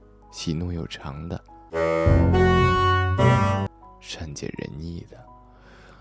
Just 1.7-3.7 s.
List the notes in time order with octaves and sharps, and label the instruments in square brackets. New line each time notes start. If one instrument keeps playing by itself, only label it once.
[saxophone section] E2
[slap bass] F1 F2
[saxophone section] F#4
[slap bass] F#2
[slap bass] B2 [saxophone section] G3 A3
[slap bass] G2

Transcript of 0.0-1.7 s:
喜怒有常的，